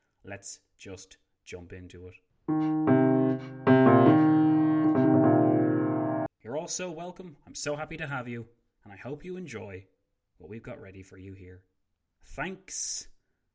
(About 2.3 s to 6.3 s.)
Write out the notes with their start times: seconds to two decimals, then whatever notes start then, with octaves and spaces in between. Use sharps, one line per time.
2.48 D#3
2.87 C3
3.67 C3
3.86 A#2
4.06 D#3
4.84 D#3
4.95 C3
5.04 D#3
5.14 C3
5.24 A#2